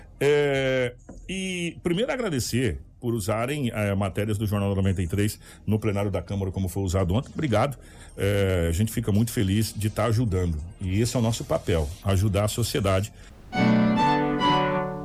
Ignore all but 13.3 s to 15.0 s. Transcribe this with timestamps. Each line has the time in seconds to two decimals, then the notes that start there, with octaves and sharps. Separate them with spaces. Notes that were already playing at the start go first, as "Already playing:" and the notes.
13.54 B2 F#3 A3 D4 F#5
13.97 D3 B3 D4 A5
14.39 D3 F#3 D4 B5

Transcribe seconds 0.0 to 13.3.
É, e primeiro agradecer por usarem é, matérias do Jornal 93 no plenário da Câmara, como foi usado ontem. Obrigado. É, a gente fica muito feliz de estar tá ajudando. E esse é o nosso papel: ajudar a sociedade